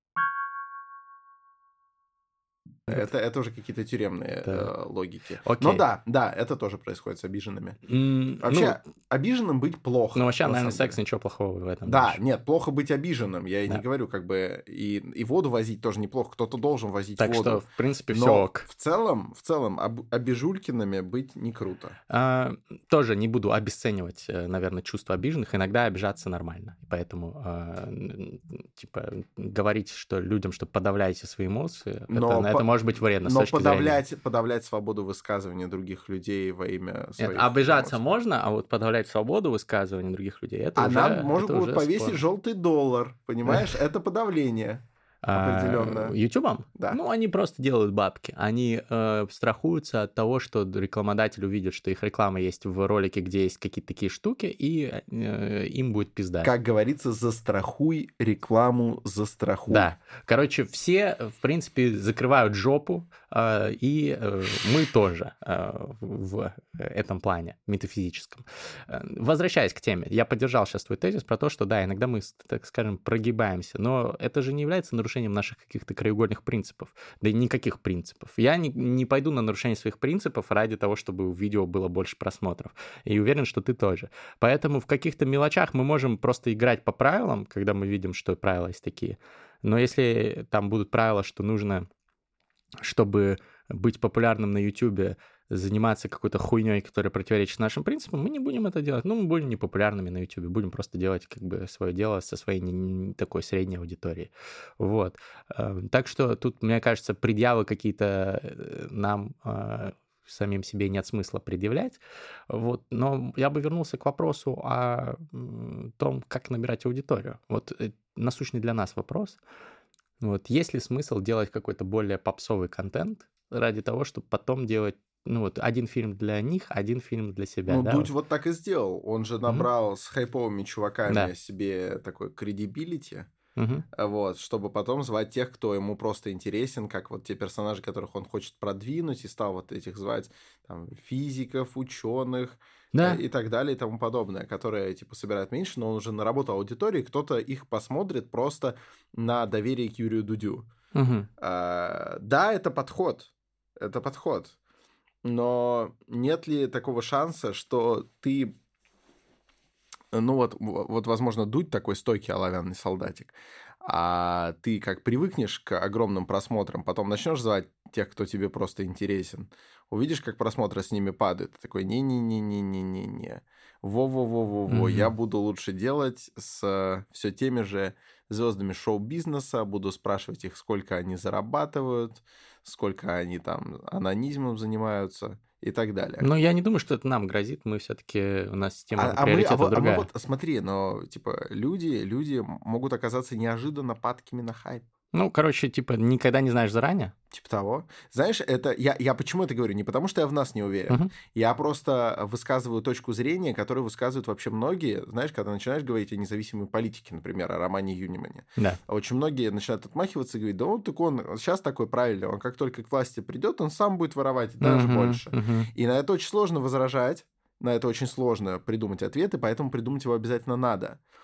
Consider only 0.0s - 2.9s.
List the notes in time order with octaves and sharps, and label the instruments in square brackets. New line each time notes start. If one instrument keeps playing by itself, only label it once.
[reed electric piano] C#6 F6 G6 G#6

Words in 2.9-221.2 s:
Нет. Это, это уже какие-то тюремные Да. э, логики. Окей. Ну да, да, это тоже происходит с обиженными. Вообще, обиженным быть плохо. Ну, ну, вообще, на наверное, секс деле. ничего плохого в этом. Да, нет. нет, плохо быть обиженным. Я и Да. не говорю, как бы и, и воду возить тоже неплохо. Кто-то должен возить Так воду. что, в принципе, Но все ок. в целом, в целом, об, обижулькиными быть не круто. А, тоже не буду обесценивать, э, наверное, чувства обиженных. Иногда обижаться нормально. Поэтому, а, типа, говорить что людям, что подавляйте свои эмоции, Но это, это по- может быть вредно Но точки зрения. подавлять, подавлять свободу высказывания других людей во имя Нет, своих обижаться эмоций. можно, а вот подавлять свободу высказывания других людей, это А уже нам можно это будет уже повесить спор. желтый доллар, понимаешь? Это подавление. Определенно. Ютубом? Да. Ну, они просто делают бабки. Они э, страхуются от того, что рекламодатель увидит, что их реклама есть в ролике, где есть какие-то такие штуки, и э, им будет пизда. Как говорится, застрахуй рекламу, застрахуй. Да. Короче, все, в принципе, закрывают жопу, э, и э, мы тоже э, в этом плане метафизическом. Э, возвращаясь к теме, я поддержал сейчас твой тезис про то, что да, иногда мы, так скажем, прогибаемся, но это же не является нарушением наших каких-то краеугольных принципов. Да и никаких принципов. Я не, не пойду на нарушение своих принципов ради того, чтобы у видео было больше просмотров. И уверен, что ты тоже. Поэтому в каких-то мелочах мы можем просто играть по правилам, когда мы видим, что правила есть такие. Но если там будут правила, что нужно, чтобы быть популярным на YouTube, заниматься какой-то хуйней, которая противоречит нашим принципам, мы не будем это делать. Ну, мы будем непопулярными на YouTube, будем просто делать как бы свое дело со своей не, не такой средней аудиторией. Вот. Эм, так что тут, мне кажется, предъявы какие-то э, нам э, самим себе нет смысла предъявлять. Вот. Но я бы вернулся к вопросу о том, как набирать аудиторию. Вот э, насущный для нас вопрос. Вот. Есть ли смысл делать какой-то более попсовый контент ради того, чтобы потом делать ну вот один фильм для них, один фильм для себя. Ну, да, Дудь вот. так и сделал. Он же набрал mm-hmm. с хайповыми чуваками да. себе такой кредибилити. Угу. Вот, чтобы потом звать тех, кто ему просто интересен, как вот те персонажи, которых он хочет продвинуть, и стал вот этих звать там, физиков, ученых да. и так далее и тому подобное, которые типа собирают меньше, но он уже наработал аудиторию, кто-то их посмотрит просто на доверие к Юрию Дудю. Угу. А, да, это подход. Это подход. Но нет ли такого шанса, что ты, ну вот, вот возможно, дуть такой стойкий оловянный солдатик, а ты как привыкнешь к огромным просмотрам, потом начнешь звать тех, кто тебе просто интересен, увидишь, как просмотры с ними падают, ты такой, не-не-не-не-не-не-не, во-во-во-во-во, mm-hmm. я буду лучше делать с все теми же звездами шоу-бизнеса, буду спрашивать их, сколько они зарабатывают, сколько они там анонизмом занимаются и так далее. Но я не думаю, что это нам грозит, мы все-таки, у нас система а, а мы, а, другая. А мы вот, смотри, но, типа, люди, люди могут оказаться неожиданно падкими на хайп. Ну, короче, типа, никогда не знаешь заранее? Типа того. Знаешь, это я, я почему это говорю? Не потому, что я в нас не уверен. Мгм. Я просто высказываю точку зрения, которую высказывают вообще многие. Знаешь, когда начинаешь говорить о независимой политике, например, о Романе Юнимане. Да. Очень многие начинают отмахиваться и говорить, да он так он сейчас такой правильный, он как только к власти придет, он сам будет воровать даже Мгм, больше. мгм. И на это очень сложно возражать, на это очень сложно придумать ответы, поэтому придумать его обязательно надо.